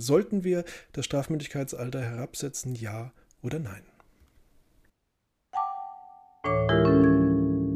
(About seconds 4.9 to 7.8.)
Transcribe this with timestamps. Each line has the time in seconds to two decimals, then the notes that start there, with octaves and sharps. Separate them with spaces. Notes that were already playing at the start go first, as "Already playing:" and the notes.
5.53 F#5 G5 A5 D6
6.44 D2 A2 E3 D4 C#5 D6
6.69 E3 G#3 E4 F4 G4 A#4
6.85 C#4 A4
7.00 F3 D4 G#6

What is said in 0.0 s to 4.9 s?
sollten wir das Strafmündigkeitsalter herabsetzen, ja oder nein?